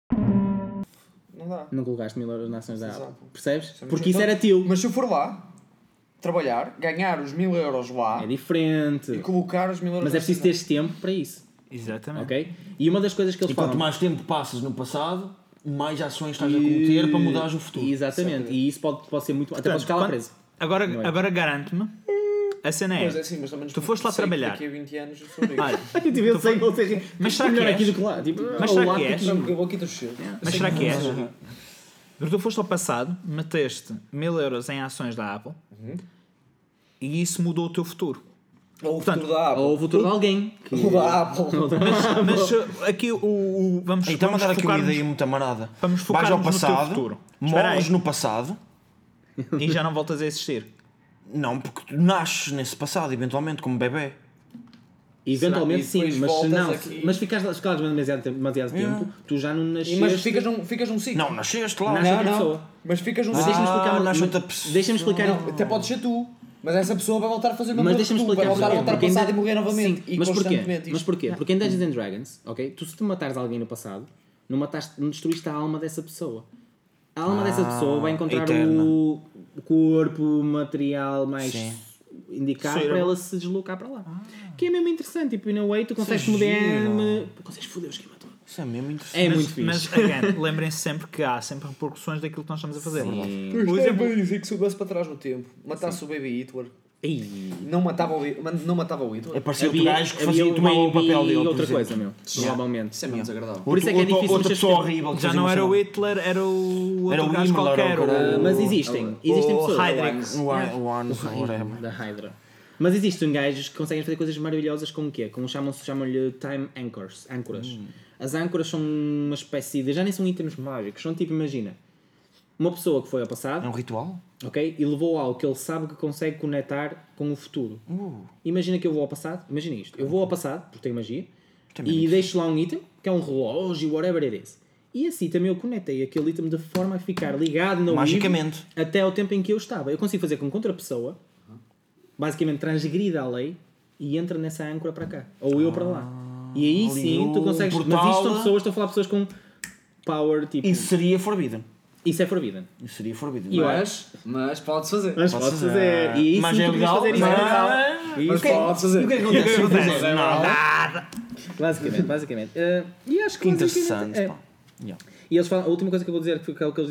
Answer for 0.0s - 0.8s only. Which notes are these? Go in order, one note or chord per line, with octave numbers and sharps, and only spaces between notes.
B3
G#3
A#2
G3